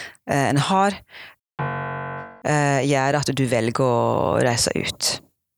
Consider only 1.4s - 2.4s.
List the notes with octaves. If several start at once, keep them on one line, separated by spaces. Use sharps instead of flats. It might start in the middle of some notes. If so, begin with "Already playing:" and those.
F#1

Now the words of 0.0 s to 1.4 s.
en har,